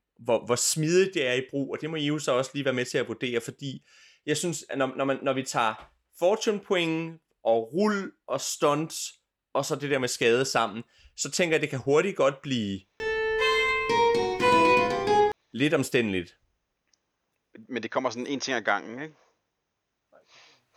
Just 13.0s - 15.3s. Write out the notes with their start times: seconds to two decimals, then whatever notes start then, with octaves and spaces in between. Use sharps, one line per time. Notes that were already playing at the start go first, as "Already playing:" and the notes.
Already playing: A4
13.39 C5
13.89 A#4
14.15 F#4
14.40 F4 B4
14.52 E4
14.65 F#4
14.77 F4
14.90 G4
15.07 G#4